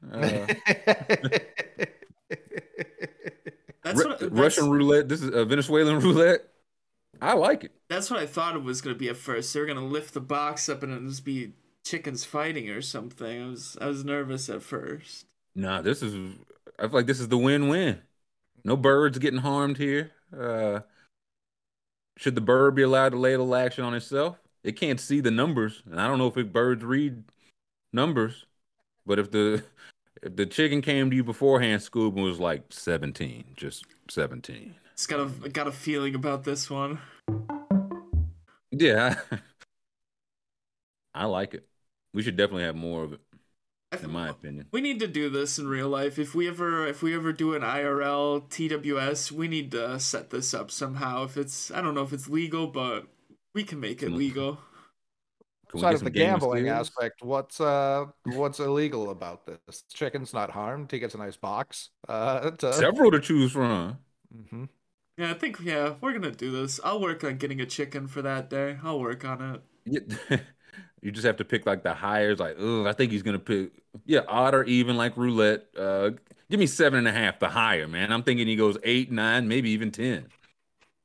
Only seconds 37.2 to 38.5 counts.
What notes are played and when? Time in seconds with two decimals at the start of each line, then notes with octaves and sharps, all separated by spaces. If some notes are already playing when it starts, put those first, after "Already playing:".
37.28 A2
37.49 D4
37.71 G3
37.91 F4
38.13 E2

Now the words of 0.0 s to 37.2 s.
Uh, That's what that's, Russian roulette. This is a Venezuelan roulette. I like it. That's what I thought it was gonna be at first. They were gonna lift the box up and it was be chickens fighting or something. I was I was nervous at first. Nah, this is. I feel like this is the win-win. No birds getting harmed here. Uh, should the bird be allowed to lay a little action on itself? It can't see the numbers, and I don't know if it, birds read numbers. But if the if the chicken came to you beforehand, Scoob, and was like seventeen, just seventeen. It's got a got a feeling about this one.